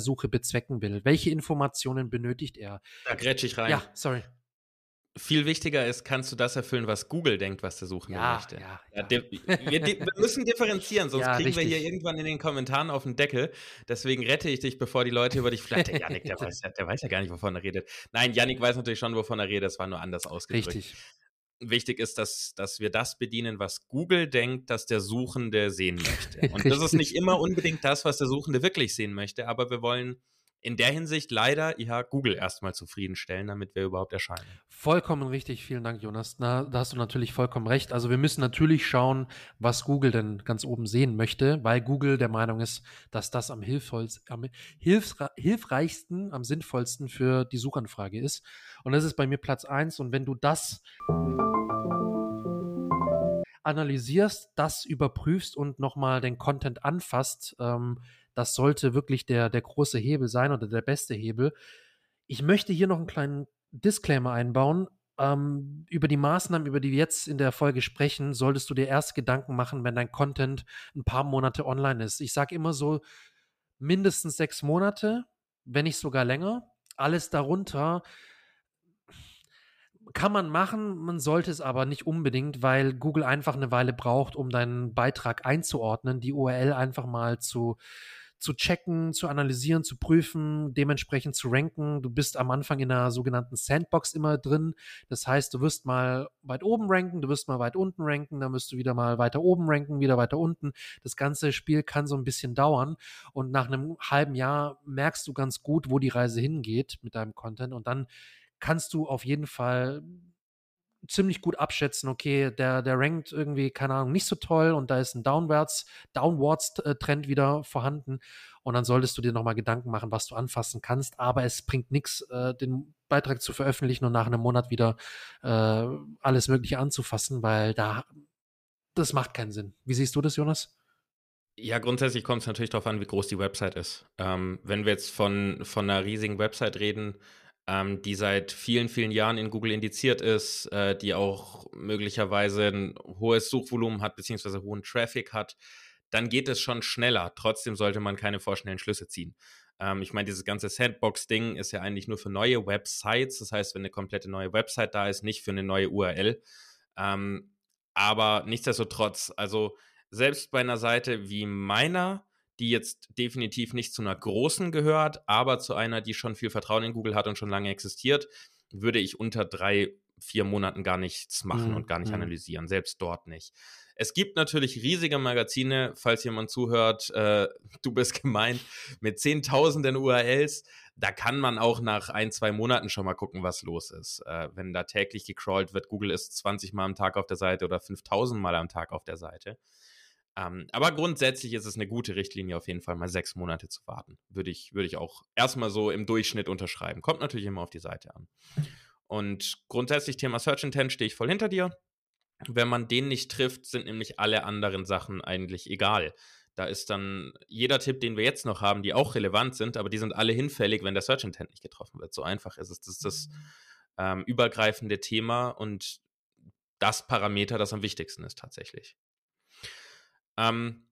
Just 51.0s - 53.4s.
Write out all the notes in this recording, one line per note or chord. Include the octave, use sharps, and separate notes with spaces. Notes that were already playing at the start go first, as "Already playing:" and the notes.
Already playing: D6
E2
C3
A3 D6
E4 C6
A2 D6
F3
D6
A3
E4
A2
F3
F3
C4
E2 C6
C6
C3 D5 E5
F3 D5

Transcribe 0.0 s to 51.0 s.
Suche bezwecken will? Welche Informationen benötigt er? Da grätsch ich rein. Ja, sorry. Viel wichtiger ist, kannst du das erfüllen, was Google denkt, was der Suchende ja, möchte. Ja, ja. wir, wir, müssen differenzieren, sonst ja, kriegen richtig. wir hier irgendwann in den Kommentaren auf den Deckel. Deswegen rette ich dich, bevor die Leute über dich flattern. Janik, der weiß, der weiß ja gar nicht, wovon er redet. Nein, Janik weiß natürlich schon, wovon er redet. Es war nur anders ausgedrückt. Richtig wichtig ist, dass, dass wir das bedienen, was Google denkt, dass der Suchende sehen möchte. Und das ist nicht immer unbedingt das, was der Suchende wirklich sehen möchte, aber wir wollen in der Hinsicht leider ja Google erstmal zufriedenstellen, damit wir überhaupt erscheinen. Vollkommen richtig, vielen Dank, Jonas. Na, da hast du natürlich vollkommen recht. Also wir müssen natürlich schauen, was Google denn ganz oben sehen möchte, weil Google der Meinung ist, dass das am, am hilfreichsten, am sinnvollsten für die Suchanfrage ist. Und das ist bei mir Platz eins. Und wenn du das